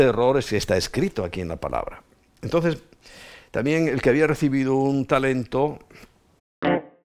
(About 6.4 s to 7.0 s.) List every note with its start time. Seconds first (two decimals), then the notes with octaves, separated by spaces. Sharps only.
6.62 F2 D3 F3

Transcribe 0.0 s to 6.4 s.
error es que está escrito aquí en la palabra. Entonces, también el que había recibido un talento,